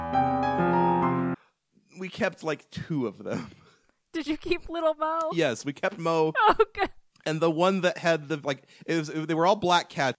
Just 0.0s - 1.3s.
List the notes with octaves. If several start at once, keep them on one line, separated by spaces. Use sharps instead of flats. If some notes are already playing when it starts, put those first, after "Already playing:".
Already playing: E2
C3 G5
G#5
F3
A#5
C3 C6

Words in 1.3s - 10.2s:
We kept like two of them. Did you keep little Mo? yes, we kept Mo. Oh, good. and the one that had the like it was they were all black cats.